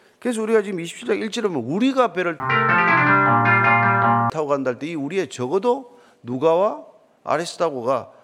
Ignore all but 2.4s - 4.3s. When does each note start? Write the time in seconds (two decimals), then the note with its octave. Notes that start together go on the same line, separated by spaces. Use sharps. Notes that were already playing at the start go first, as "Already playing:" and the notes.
Already playing: C3
2.49 A3 A#4
2.69 F3 A4
2.78 G4
2.88 C3 E4
2.97 D4
3.07 G3
3.26 A#2
3.45 G3 F4
3.64 A#2 F4
3.83 G3
4.02 A#2